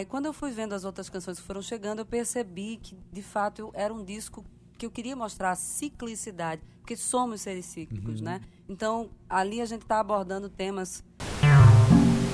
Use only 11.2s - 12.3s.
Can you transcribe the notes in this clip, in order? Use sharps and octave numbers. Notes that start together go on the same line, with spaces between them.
D3
C#3
A2 C3
F3 A#3 C#4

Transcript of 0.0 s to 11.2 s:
E quando eu fui vendo as outras canções que foram chegando eu percebi que de fato eu, era um disco que eu queria mostrar a ciclicidade. Porque somos seres cíclicos uhum. né? Então ali a gente está abordando temas